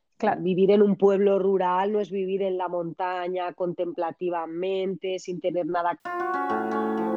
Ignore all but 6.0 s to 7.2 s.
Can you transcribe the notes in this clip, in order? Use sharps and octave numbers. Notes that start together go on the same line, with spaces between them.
F4
F#4
C#4
A2
C#4
F3